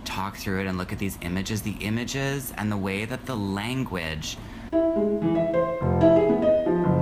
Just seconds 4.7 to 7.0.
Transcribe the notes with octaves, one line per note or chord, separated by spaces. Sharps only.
E4
G#3
E3
E5
C5
F1
E4
G#4
B3
D#5
F3
F#1